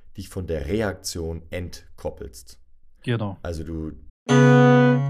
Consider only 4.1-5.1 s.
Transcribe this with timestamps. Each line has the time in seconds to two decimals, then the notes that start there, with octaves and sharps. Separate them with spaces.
4.29 C#3 B3